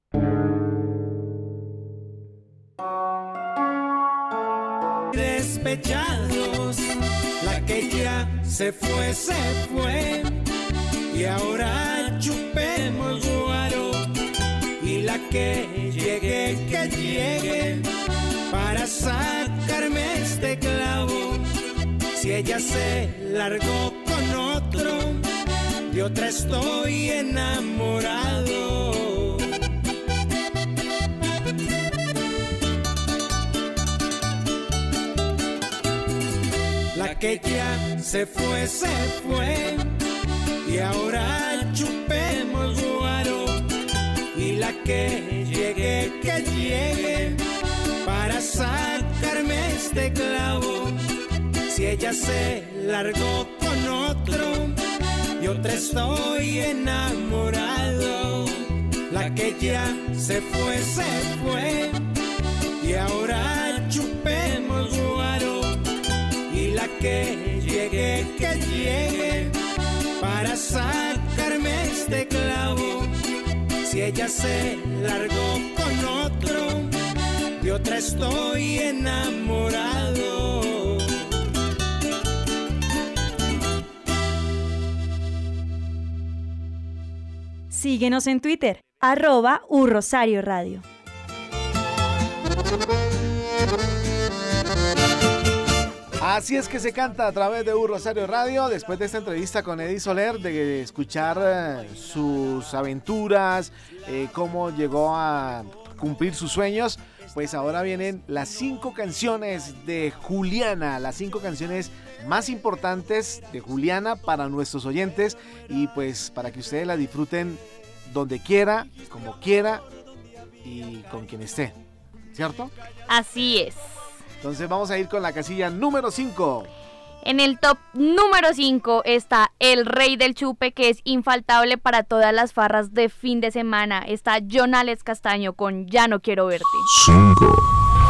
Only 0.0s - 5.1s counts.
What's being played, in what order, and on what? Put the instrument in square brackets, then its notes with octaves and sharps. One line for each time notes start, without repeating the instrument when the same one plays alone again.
[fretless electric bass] G#2 D3
[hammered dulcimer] F#3
F5
C#4
A3
E3